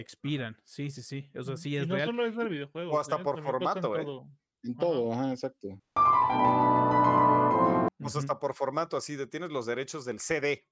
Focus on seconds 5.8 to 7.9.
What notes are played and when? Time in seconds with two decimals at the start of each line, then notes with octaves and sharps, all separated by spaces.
5.96 D6
6.05 C6
6.13 B5
6.22 A5
6.30 B1 B2 A3 D4 G5
6.39 B5
6.45 A5
6.60 B5
6.76 A5
6.91 B5
7.04 C6
7.18 B5
7.51 B1 A2 F3 C4 C6
7.66 C6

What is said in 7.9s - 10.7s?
O sea, hasta por formato, así de tienes los derechos del CD.